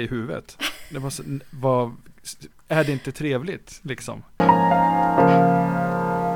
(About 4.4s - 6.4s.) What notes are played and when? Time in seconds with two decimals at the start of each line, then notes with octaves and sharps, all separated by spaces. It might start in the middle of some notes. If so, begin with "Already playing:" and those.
Already playing: G#2 F3 A#3 C#4 G#5
4.49 A#5
4.71 F5
5.17 C#3 F3 A#3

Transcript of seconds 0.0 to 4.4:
i huvudet. Det var, var, är det inte trevligt liksom?